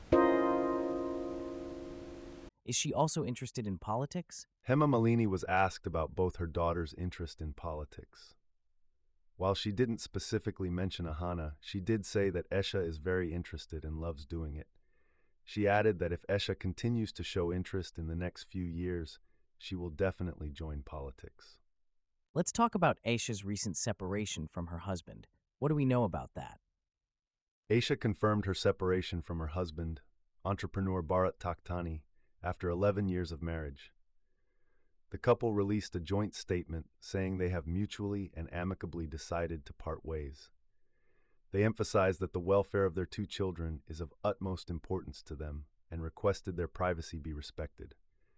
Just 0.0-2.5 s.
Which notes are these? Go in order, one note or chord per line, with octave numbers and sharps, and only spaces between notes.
C#4 E4 F4 A#4 C5 D#5